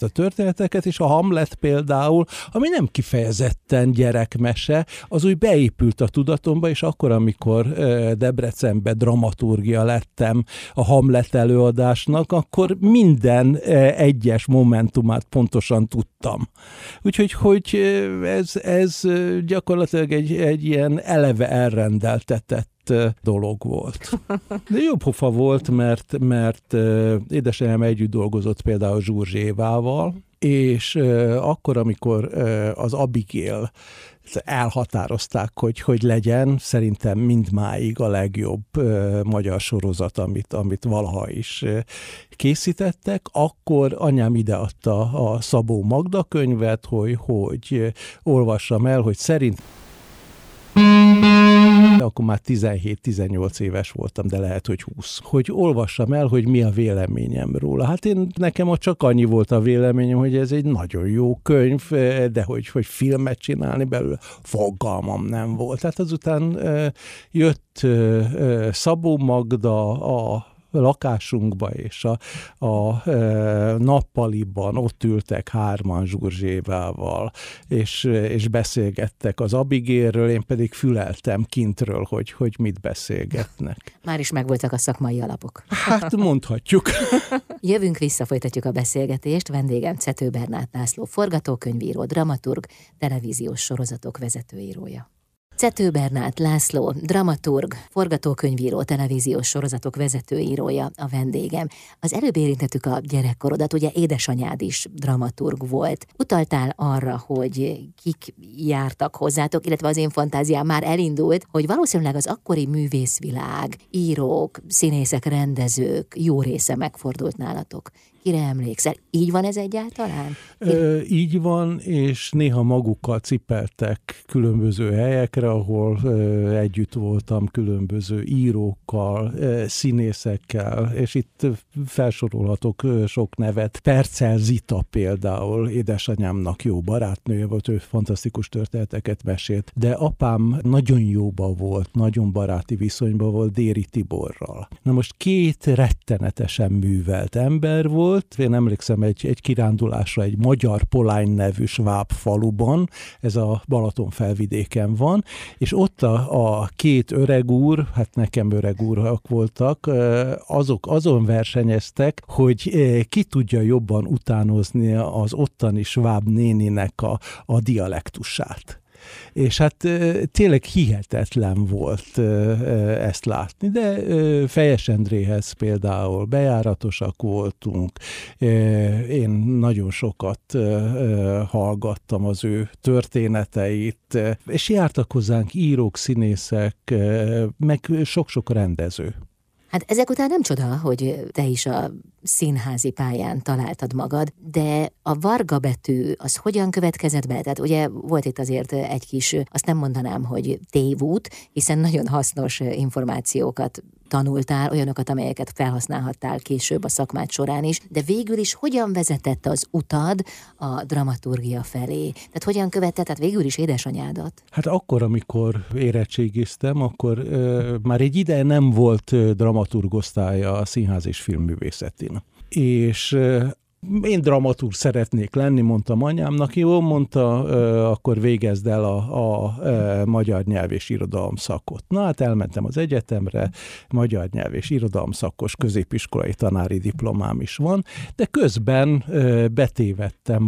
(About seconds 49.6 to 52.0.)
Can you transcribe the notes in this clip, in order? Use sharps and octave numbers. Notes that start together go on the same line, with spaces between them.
G#3
G#3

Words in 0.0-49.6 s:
a történeteket, és a Hamlet például, ami nem kifejezetten gyerekmese, az úgy beépült a tudatomba, és akkor, amikor Debrecenbe dramaturgia lettem a Hamlet előadásnak, akkor minden egyes momentumát pontosan tudtam. Úgyhogy hogy ez, ez gyakorlatilag egy, egy ilyen eleve elrendeltetett dolog volt. De jó pofa volt, mert, mert édesanyám együtt dolgozott például Zsurzsévával, és akkor, amikor az Abigail elhatározták, hogy hogy legyen, szerintem mindmáig a legjobb magyar sorozat, amit, amit valaha is készítettek, akkor anyám ideadta a Szabó Magda könyvet, hogy, hogy olvassam el, hogy szerint